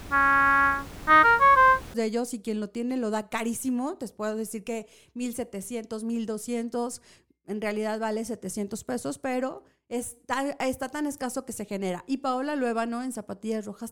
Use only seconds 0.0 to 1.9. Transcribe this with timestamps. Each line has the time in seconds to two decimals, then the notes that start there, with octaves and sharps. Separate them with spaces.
0.12 C#4
1.08 D#4
1.24 A#4
1.40 C#5
1.56 C5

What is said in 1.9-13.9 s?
de ellos y quien lo tiene lo da carísimo. Te puedo decir que 1700, 1200, en realidad vale 700 pesos, pero está, está tan escaso que se genera. Y Paola Luevano en Zapatillas Rojas